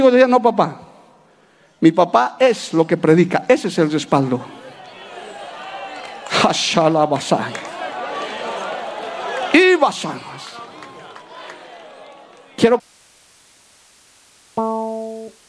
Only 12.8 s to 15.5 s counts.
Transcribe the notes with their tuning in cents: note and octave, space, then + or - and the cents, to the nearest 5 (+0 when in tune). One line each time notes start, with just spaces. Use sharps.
A3 +20